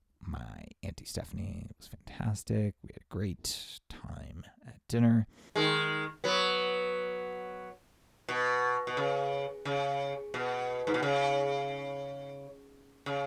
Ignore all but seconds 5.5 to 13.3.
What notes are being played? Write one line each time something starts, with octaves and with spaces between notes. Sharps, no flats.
D#3 G#3
F#3 B3
B2
B2
C#3
C#3
B2
G#2
B2
C#3
C#3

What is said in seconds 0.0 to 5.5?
my Auntie Stephanie. It was fantastic. We had a great time at dinner.